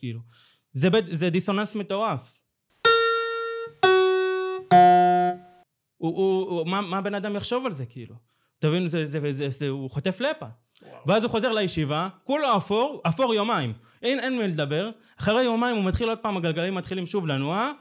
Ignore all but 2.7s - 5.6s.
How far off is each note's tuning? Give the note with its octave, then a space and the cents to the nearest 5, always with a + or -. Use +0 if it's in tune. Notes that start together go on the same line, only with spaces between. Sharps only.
A#4 -30
F#4 +25
F3 +40